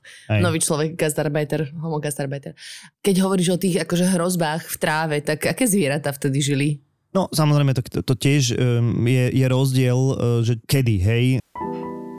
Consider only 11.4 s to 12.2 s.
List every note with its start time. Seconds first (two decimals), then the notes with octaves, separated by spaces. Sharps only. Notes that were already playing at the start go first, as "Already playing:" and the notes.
11.55 B5
11.60 E3 G3 B3 A5
11.83 B5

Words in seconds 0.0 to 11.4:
nový človek, gastarbeiter, homo gastarbeiter. Keď hovoríš o tých akože hrozbách v tráve, tak aké zvieratá vtedy žili? No samozrejme, to, to, tiež um, je, je rozdiel, uh, že kedy, hej.